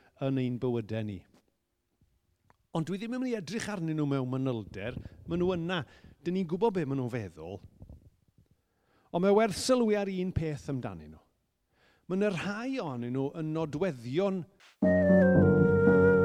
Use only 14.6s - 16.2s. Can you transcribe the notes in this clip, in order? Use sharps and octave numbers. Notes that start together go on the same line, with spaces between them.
F#2 D#5
D5
F#3
C5
G1
A#4
G1
F#2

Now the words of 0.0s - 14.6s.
yn ein bywydau ni. Ond dwi ddim yn mynd i edrych arnyn nhw mewn manylder, maen nhw yna. Dyn ni'n gwybod be maen nhw'n feddwl. Ond mae werth sylwi ar un peth amdanyn nhw. Mae'n y rhai o'n nhw yn nodweddion